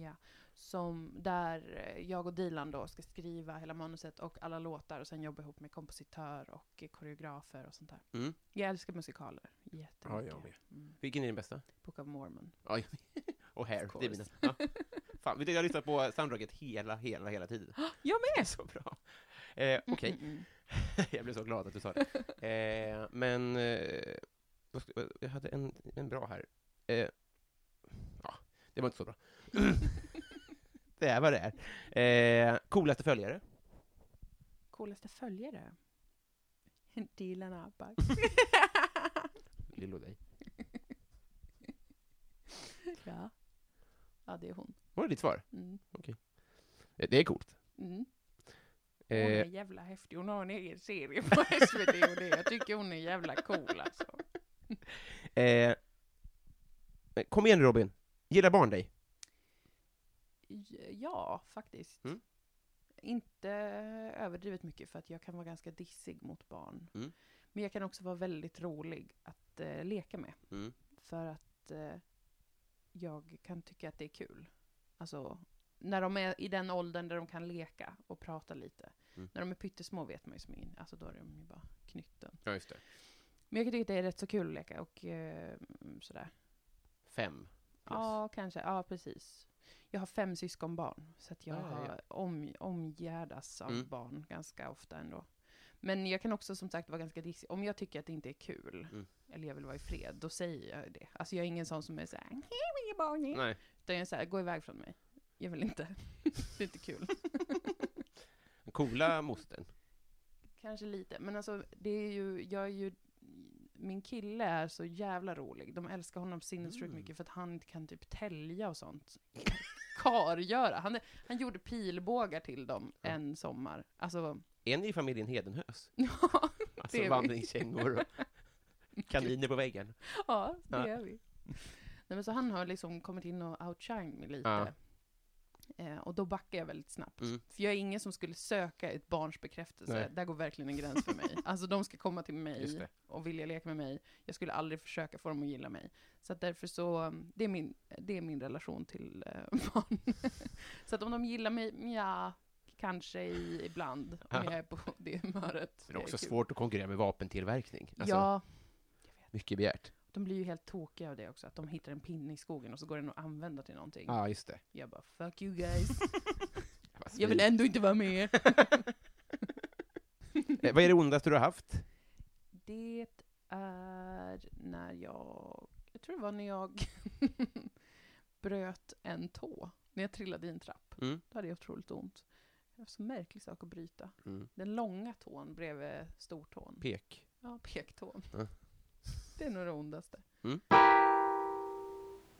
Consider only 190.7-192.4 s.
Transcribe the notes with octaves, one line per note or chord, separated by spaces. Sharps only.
E4 G4 A#4 B4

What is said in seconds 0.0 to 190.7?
ja. Som där eh, jag och Dilan då ska skriva hela manuset och alla låtar och sen jobba ihop med kompositör och koreografer och sånt där. Mm. Jag älskar musikaler jättemycket. Ja, jag med. Mm. Vilken är din bästa? Book of Mormon. Ja, och Hair, det är mina. Ja. Fan, vet du, jag lyssnar på soundtracket hela, hela, hela tiden. Jag är så bra. Eh, Okej, Mm, mm, jag blev så glad att du sa det. Eh, men, eh, jag hade en, en bra här. Eh, ja, det var inte så bra. det är vad det är. Eh, coolaste följare? Coolaste följare? Dilan Abbas. Lillo dig. ja. ja, det är hon. Var det ditt svar? Mm. Eh, Det är coolt. Mm. Hon är Eh, jävla häftig. Hon har en egen serie på SVT och det. Jag tycker hon är jävla cool alltså. eh, kom igen Robin, gillar barn dig? Ja, faktiskt. Mm. Inte överdrivet mycket för att jag kan vara ganska dissig mot barn. Mm. Men jag kan också vara väldigt rolig att eh, leka med. Mm. För att eh, jag kan tycka att det är kul. Alltså, när de är i den åldern där de kan leka och prata lite. Mm. När de är pyttesmå vet man ju som in, alltså då är de ju bara knytten. Ja, just det. Men jag kan tycka att det är rätt så kul att leka och eh, sådär. Fem. plus. Ja, kanske. Ja, precis. Jag har fem syskonbarn, så att jag Ah, ja, om, omgärdas av Mm. barn ganska ofta ändå. Men jag kan också som sagt vara ganska dissig. Om jag tycker att det inte är kul, Mm. eller jag vill vara i fred, då säger jag det. Alltså jag är ingen sån som är såhär, hej mina barn, hej." Nej. Utan jag är såhär, gå iväg från mig. Jag vill inte. det är inte kul. Coola mostern. Kanske lite, men alltså det är ju, jag är ju, min kille är så jävla rolig. De älskar honom sinnessjukt Mm. mycket för att han kan typ tälja och sånt. Kargöra. Han, han gjorde pilbågar till dem en sommar. Alltså, Är ni i familjen Hedenhös? ja, Alltså Det är vi. vandringskängor och kaniner på väggen. ja det Ja. är vi. Nej, men så han har liksom kommit in och outshined mig lite. Ja. Eh, och då backar jag väldigt snabbt. Mm. För jag är ingen som skulle söka ett barns bekräftelse. Nej. Där går verkligen en gräns för mig. Alltså de ska komma till mig det. och vilja leka med mig. Jag skulle aldrig försöka få dem att gilla mig. Så att därför så, det är min, det är min relation till eh, barn. så att om de gillar mig, ja, kanske i, ibland. Om Ja. jag är på det humöret. Det är också kul. svårt att konkurrera med vapentillverkning. Alltså, Ja, Mycket begärt. De blir ju helt tokiga av det också. Att de hittar en pinne i skogen och så går den att använda till någonting. Ja, just det. Jag bara, fuck you guys. Jag vill ändå inte vara med. Eh, Vad är det ondaste du har haft? Det är när jag, jag tror det var när jag bröt en tå. När jag trillade i en trapp. Mm. Då hade jag otroligt ont. Det var så märklig sak att bryta. Mm. Den långa tån bredvid stortån. Pek. ja, pektån. Ja. Det är nog det ondaste.